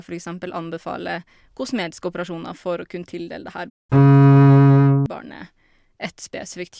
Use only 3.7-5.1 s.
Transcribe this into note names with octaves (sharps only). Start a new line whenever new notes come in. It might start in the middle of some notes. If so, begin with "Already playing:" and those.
C#3